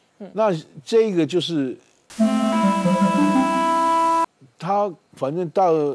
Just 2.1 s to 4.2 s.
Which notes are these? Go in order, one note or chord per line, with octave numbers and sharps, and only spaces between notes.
A3 C4
A3
E4
G3
F3 E4
G3
D4
C4